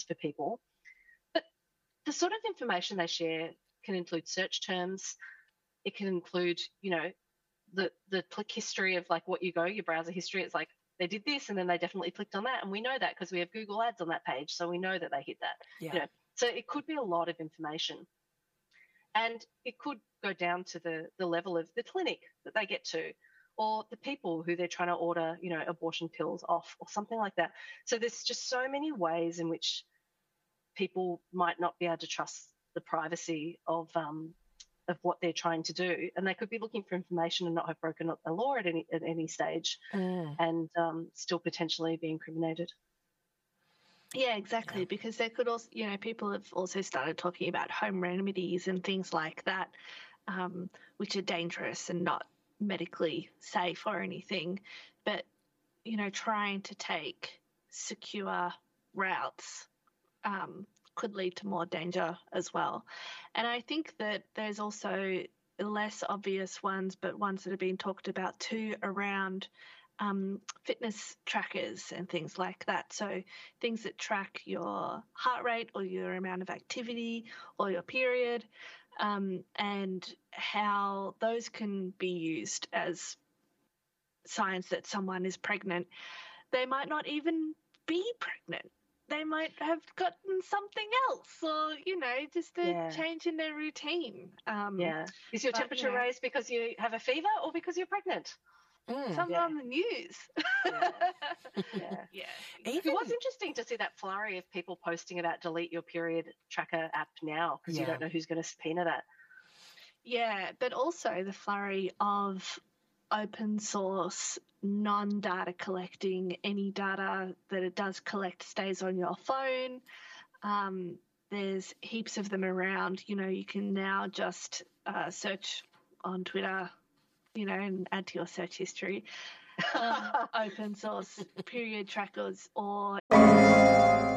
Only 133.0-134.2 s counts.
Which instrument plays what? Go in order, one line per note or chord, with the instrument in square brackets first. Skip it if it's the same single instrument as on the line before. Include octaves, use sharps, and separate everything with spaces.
[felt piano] A1 G#3 D#5 [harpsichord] A3 B5 C#6 [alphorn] C4 [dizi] F5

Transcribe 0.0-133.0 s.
for people. But the sort of information they share can include search terms. It can include, you know, the, the click history of like what you go, your browser history. It's like they did this and then they definitely clicked on that. And we know that because we have Google ads on that page. So we know that they hit that. Yeah. You know, so it could be a lot of information. And it could go down to the, the level of the clinic that they get to or the people who they're trying to order, you know, abortion pills off or something like that. So there's just so many ways in which people might not be able to trust the privacy of um, of what they're trying to do, and they could be looking for information and not have broken a law at any at any stage, Mm. and um, still potentially be incriminated. Yeah, exactly. Because there could also, you know, people have also started talking about home remedies and things like that, um, which are dangerous and not medically safe or anything. But, you know, trying to take secure routes um, could lead to more danger as well. And I think that there's also less obvious ones, but ones that are being talked about too around um, fitness trackers and things like that. So things that track your heart rate or your amount of activity or your period, um, and how those can be used as signs that someone is pregnant. They might not even be pregnant. They might have gotten something else, or you know, just a Yeah. change in their routine. Um, Yeah, is your but, temperature yeah. raised because you have a fever or because you're pregnant? Mm. Something Yeah. on the news. Yeah. Yeah. yeah. It was interesting to see that flurry of people posting about delete your period tracker app now because you don't know who's going to subpoena that. Yeah, but also the flurry of open source, non data collecting. Any data that it does collect stays on your phone. Um, there's heaps of them around. You know, you can now just uh, search on Twitter, you know, and add to your search history. um, open source period trackers or